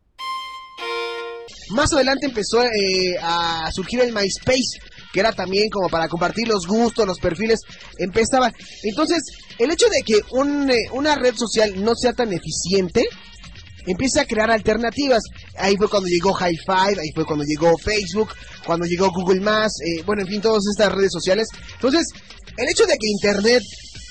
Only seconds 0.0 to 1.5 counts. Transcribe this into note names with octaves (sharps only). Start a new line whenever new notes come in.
C6
F4 A#4